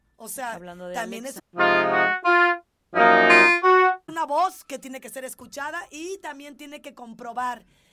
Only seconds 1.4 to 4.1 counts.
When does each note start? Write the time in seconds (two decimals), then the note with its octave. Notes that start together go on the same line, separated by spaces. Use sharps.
1.56 C3 F3 G#3 D#4 F4
1.91 F#4
2.25 F4
2.94 F#2 F3 A#3 D#4
3.29 F4
3.63 F#4